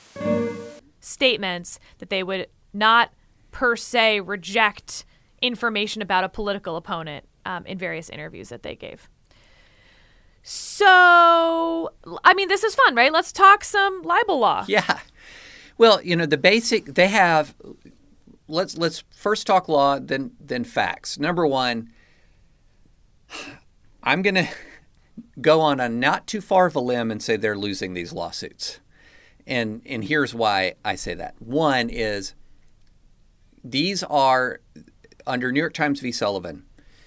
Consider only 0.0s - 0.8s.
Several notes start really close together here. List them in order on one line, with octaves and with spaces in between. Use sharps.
C#5 D4 A#3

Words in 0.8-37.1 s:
statements that they would not per se reject information about a political opponent um, in various interviews that they gave. So, I mean, this is fun, right? Let's talk some libel law. Yeah. Well, you know, the basic they have. Let's let's first talk law, then then facts. Number one, I'm going to go on a not too far of a limb and say they're losing these lawsuits, and and here's why I say that. One is these are under New York Times v. Sullivan.